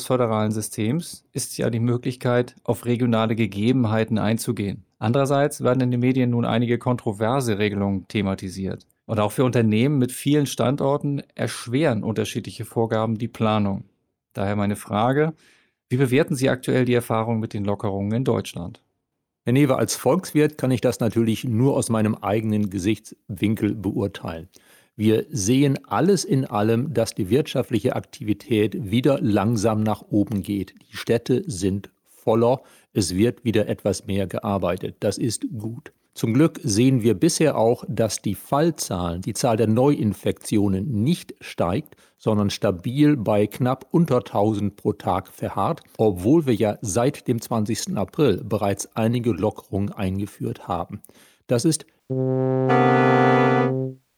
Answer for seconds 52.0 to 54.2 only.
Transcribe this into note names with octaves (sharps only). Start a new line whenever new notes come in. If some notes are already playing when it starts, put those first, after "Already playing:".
C3
D3 A#3 B3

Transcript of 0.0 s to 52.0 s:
föderalen Systems ist ja die Möglichkeit, auf regionale Gegebenheiten einzugehen. Andererseits werden in den Medien nun einige kontroverse Regelungen thematisiert. Und auch für Unternehmen mit vielen Standorten erschweren unterschiedliche Vorgaben die Planung. Daher meine Frage, wie bewerten Sie aktuell die Erfahrung mit den Lockerungen in Deutschland? Herr Newe, als Volkswirt kann ich das natürlich nur aus meinem eigenen Gesichtswinkel beurteilen. Wir sehen alles in allem, dass die wirtschaftliche Aktivität wieder langsam nach oben geht. Die Städte sind voller, es wird wieder etwas mehr gearbeitet. Das ist gut. Zum Glück sehen wir bisher auch, dass die Fallzahlen, die Zahl der Neuinfektionen nicht steigt, sondern stabil bei knapp unter 1000 pro Tag verharrt, obwohl wir ja seit dem 20. April bereits einige Lockerungen eingeführt haben. Das ist